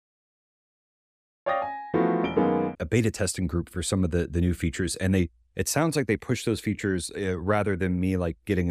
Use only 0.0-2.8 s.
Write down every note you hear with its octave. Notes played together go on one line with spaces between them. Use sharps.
C#5 D5 F5 G5 D#6 A#6
G#5
E3 F3 A3 B3 F4 F#4
E1 D7 G7
F#2 D#3 G#3 A#3 B3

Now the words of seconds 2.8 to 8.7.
a beta testing group for some of the, the new features. And they it sounds like they push those features uh, rather than me like getting